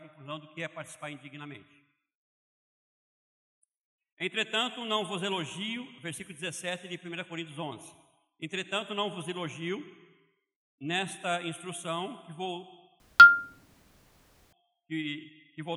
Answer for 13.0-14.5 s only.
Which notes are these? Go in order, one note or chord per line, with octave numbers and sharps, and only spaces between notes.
F6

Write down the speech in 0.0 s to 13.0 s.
conclusão do que é participar indignamente. Entretanto, não vos elogio, versículo 17 de 1 Coríntios 11. Entretanto, não vos elogio nesta instrução que vou,